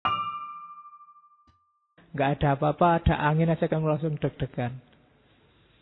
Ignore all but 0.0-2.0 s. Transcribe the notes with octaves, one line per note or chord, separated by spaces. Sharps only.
D6 E6 F7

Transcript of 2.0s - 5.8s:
nggak ada apa-apa, ada angin aja kamu langsung deg-degan.